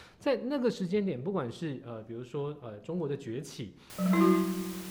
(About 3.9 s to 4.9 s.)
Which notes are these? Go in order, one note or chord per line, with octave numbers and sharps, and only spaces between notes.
F#3
G3
E4
F#4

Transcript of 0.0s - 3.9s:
在那个时间点，不管是呃，比如说呃，中国的崛起